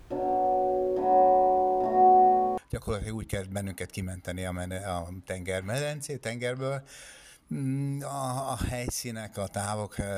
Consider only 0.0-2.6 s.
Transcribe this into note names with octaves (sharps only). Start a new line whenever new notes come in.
B2 F#3 D4
F#3 A3 D4 B4
B2 A3 F#4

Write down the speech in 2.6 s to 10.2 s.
Gyakorlatilag úgy kell bennünket kimenteni a, a tenger medencé, tengerből, a, a helyszínek, a távok,